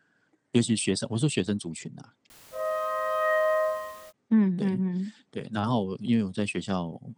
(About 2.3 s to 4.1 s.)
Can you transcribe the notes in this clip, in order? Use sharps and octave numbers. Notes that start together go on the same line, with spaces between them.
C5 D#5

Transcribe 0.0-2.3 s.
尤其是学生，我说学生族群啊，